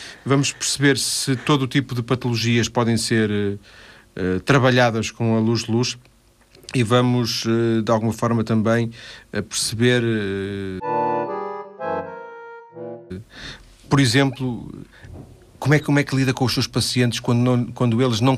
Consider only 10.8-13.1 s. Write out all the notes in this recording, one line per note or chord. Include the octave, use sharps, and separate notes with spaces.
A#2 D#3 D4 B4 A5
G3 G#4 D5
F#2 E3 A3 C5 E5 G#5
A#4
A#2 E3